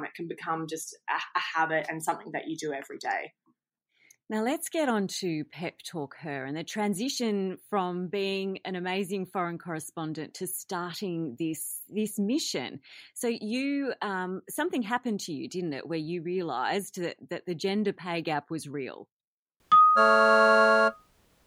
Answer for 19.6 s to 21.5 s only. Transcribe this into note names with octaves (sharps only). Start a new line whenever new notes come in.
D#6
A3 C#5 F6